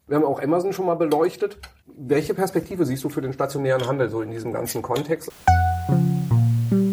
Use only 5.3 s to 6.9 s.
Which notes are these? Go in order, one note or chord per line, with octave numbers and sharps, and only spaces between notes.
F2 F#5
C#3 F3
A#2
G3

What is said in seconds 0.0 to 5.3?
Wir haben auch Amazon schon mal beleuchtet. Welche Perspektive siehst du für den stationären Handel so in diesem ganzen Kontext?